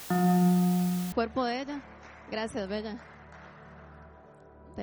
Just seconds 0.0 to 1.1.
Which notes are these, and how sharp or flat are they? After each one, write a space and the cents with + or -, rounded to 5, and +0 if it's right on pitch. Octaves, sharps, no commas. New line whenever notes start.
F3 +45